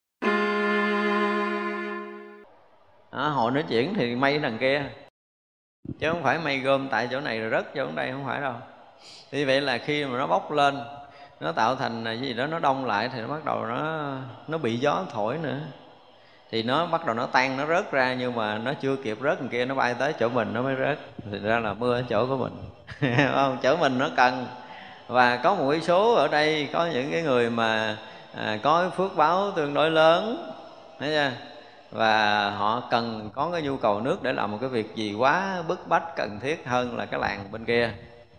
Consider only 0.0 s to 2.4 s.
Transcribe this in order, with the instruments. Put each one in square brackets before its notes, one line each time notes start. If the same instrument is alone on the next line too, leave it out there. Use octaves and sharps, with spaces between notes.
[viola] G#3 F4